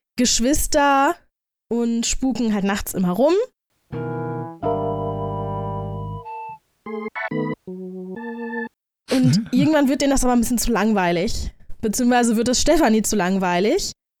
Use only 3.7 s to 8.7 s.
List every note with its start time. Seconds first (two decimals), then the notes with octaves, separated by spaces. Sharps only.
3.92 B2 D#3 E3 A#4
4.63 G#1 G3 D4 A#4 E5 F5 B5
6.24 A5
6.86 A3 G#4 C6
7.15 E5 F#5 A5 B5 C#6
7.31 D#3 A3 B3 B5
7.67 F#3
8.16 A#3 A5